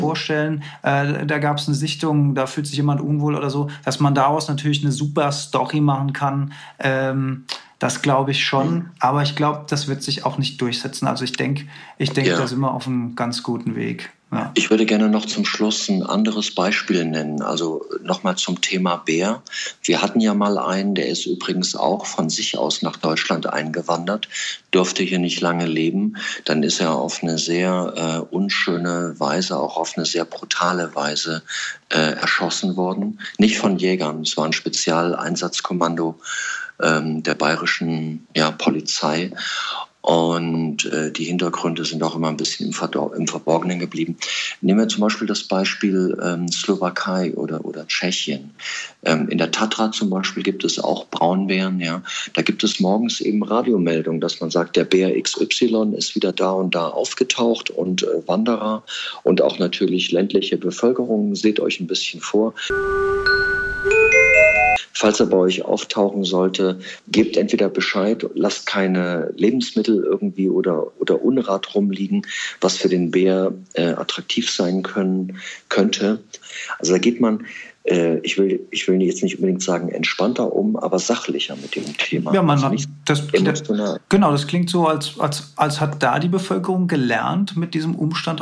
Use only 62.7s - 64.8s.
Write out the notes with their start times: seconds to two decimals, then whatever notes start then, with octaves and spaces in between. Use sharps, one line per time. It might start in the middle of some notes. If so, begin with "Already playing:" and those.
Already playing: G4 F#6
63.26 F#6
63.84 G4
63.91 A4 D#7
64.12 C5 C7
64.34 D#5 E7
64.56 F#5 D#7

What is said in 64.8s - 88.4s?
Falls er bei euch auftauchen sollte, gebt entweder Bescheid, lasst keine Lebensmittel irgendwie oder, oder Unrat rumliegen liegen, was für den Bär äh, attraktiv sein können, könnte. Also da geht man äh, ich will, ich will jetzt nicht unbedingt sagen entspannter um, aber sachlicher mit dem Thema. Ja, man, also das, emotional. genau, das klingt so, als, als, als hat da die Bevölkerung gelernt, mit diesem Umstand